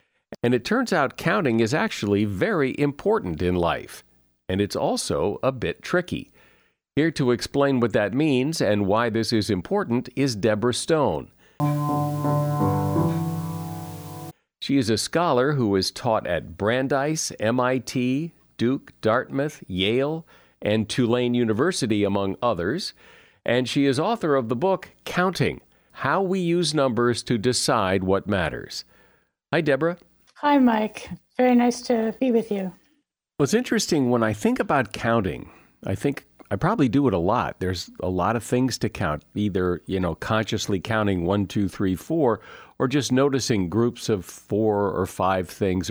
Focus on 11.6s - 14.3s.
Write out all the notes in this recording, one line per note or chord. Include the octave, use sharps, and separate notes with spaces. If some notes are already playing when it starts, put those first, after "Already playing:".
Already playing: D3
D3
D3
G2
E3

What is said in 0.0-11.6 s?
And it turns out counting is actually very important in life. And it's also a bit tricky. Here to explain what that means and why this is important is Deborah Stone.